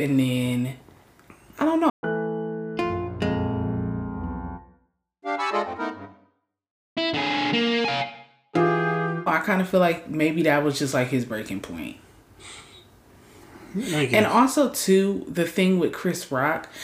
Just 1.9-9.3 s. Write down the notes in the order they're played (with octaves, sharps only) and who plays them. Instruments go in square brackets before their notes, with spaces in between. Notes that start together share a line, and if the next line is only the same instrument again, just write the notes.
[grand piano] E3 A3 F#6
[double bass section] A#1 F#2 [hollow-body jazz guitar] F4
[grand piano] F2 [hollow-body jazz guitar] G#3
[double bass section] B1 E2
[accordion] D4 G4 F5
G4 G#5 A5 B5 C#6 E6
G#3 F4 G#4 A4 D5 D#5
F2 G#2 A3 C4
A3 B3 D#4 E4 A#4
G2 C#3
[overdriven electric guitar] E4
D3 G#4
A#3
F5 G#5
[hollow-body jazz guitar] E3 [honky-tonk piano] F4 [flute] G4 [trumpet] G#4